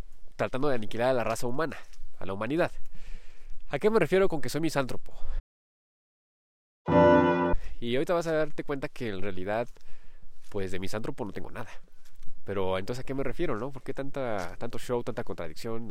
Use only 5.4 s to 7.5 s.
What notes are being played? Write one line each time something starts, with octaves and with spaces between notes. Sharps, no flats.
F2 D4 B4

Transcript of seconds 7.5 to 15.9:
Y ahorita vas a darte cuenta que en realidad, pues de misántropo no tengo nada. Pero entonces a qué me refiero, ¿no? ¿Por qué tanta, tanto show, tanta contradicción?